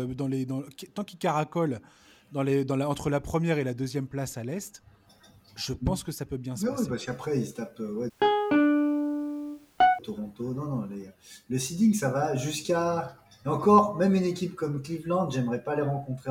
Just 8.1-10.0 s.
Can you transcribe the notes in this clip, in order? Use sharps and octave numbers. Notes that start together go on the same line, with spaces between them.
G#4
D4
F#5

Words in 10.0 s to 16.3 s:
Toronto. Non, non, le seeding, ça va jusqu'à. encore, même une équipe comme Cleveland, j'aimerais pas les rencontrer